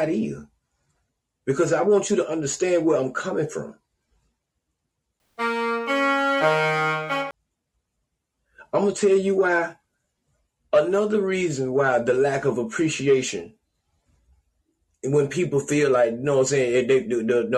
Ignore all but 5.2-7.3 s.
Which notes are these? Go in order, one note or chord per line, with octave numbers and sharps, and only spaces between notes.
A#3
C#4
D#3
C#4